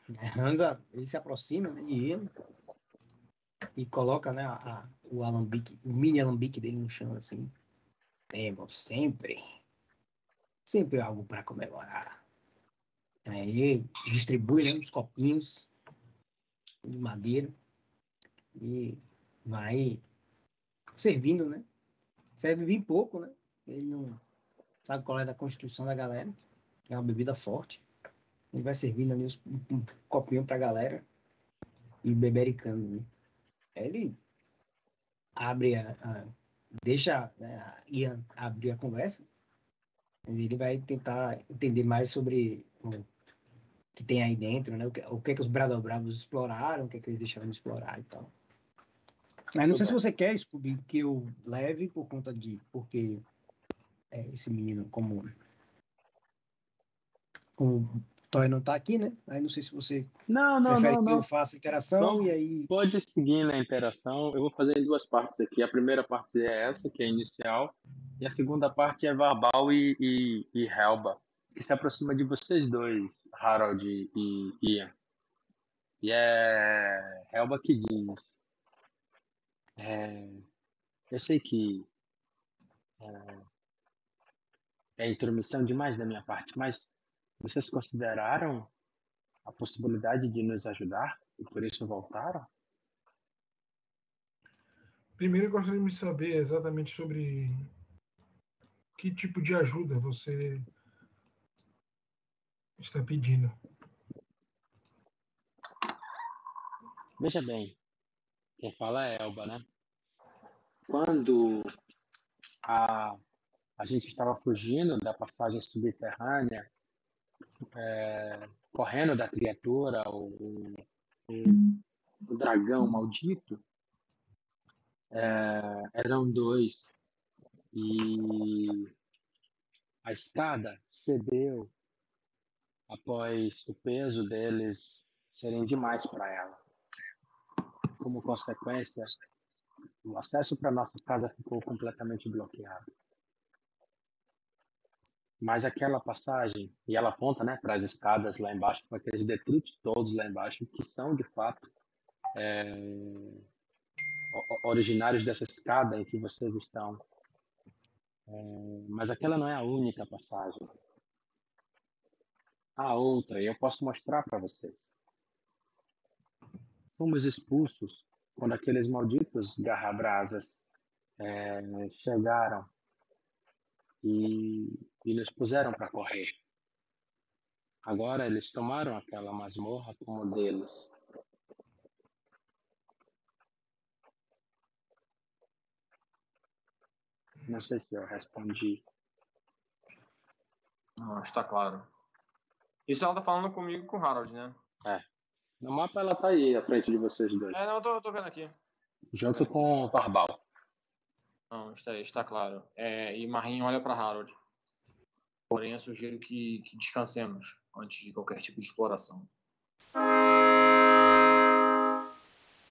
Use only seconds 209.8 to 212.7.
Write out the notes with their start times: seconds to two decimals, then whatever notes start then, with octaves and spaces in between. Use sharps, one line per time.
209.96 C4 D#4 G#4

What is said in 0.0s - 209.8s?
Hansa, ele se aproxima né, de ele e coloca né, a, o alambique, o mini alambique dele no chão, assim. Temos sempre, sempre algo para comemorar. Aí distribui né, uns copinhos de madeira e vai servindo, né? Serve bem pouco, né? Ele não sabe qual é da constituição da galera. É uma bebida forte. Ele vai servindo ali um, um copinho pra galera e bebericando, né? Ele abre a, a deixa né, a Ian abrir a conversa, ele vai tentar entender mais sobre o que tem aí dentro, né? O que, o que, é que os Bradobravos exploraram, o que, é que eles deixaram de explorar e tal. Mas não sei se você quer, Scooby, que eu leve por conta de. Porque é, esse menino, como. O Toy não tá aqui, né? Aí não sei se você. Não, não, não. que não. eu faça interação e aí. Pode seguir na interação. Eu vou fazer em duas partes aqui. A primeira parte é essa, que é inicial. E a segunda parte é Verbal e, e, e Helba, que se aproxima de vocês dois, Harold e Ian. E é Helba que diz. É, eu sei que é, é intromissão demais da minha parte, mas vocês consideraram a possibilidade de nos ajudar e por isso voltaram? Primeiro, eu gostaria de saber exatamente sobre que tipo de ajuda você está pedindo. Veja bem, quem fala é Elba, né? Quando a, a gente estava fugindo da passagem subterrânea, é, correndo da criatura, o, o, o dragão maldito, é, eram dois. E a escada cedeu após o peso deles serem demais para ela como consequência, o acesso para nossa casa ficou completamente bloqueado. Mas aquela passagem, e ela aponta né, para as escadas lá embaixo, com aqueles detritos todos lá embaixo, que são de fato é, originários dessa escada em que vocês estão. É, mas aquela não é a única passagem. Há outra, e eu posso mostrar para vocês fomos expulsos quando aqueles malditos garrabrasas é, chegaram e, e nos puseram para correr. Agora eles tomaram aquela masmorra como deles. Não sei se eu respondi. Não, está claro. Isso ela tá falando comigo com o Harold, né? É. No mapa ela tá aí, à frente de vocês dois. É, não, eu tô, eu tô vendo aqui. Junto com o. Não, está, está claro. É, e Marinho olha para Harold. Porém, eu sugiro que, que descansemos antes de qualquer tipo de exploração.